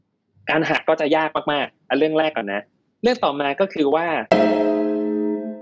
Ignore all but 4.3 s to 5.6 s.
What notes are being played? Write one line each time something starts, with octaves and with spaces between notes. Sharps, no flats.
A3 D#4 G#4 C5 E5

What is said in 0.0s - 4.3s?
การหักก็จะยากมากๆอันเรื่องแรกก่อนนะเรื่องต่อมาก็คือว่า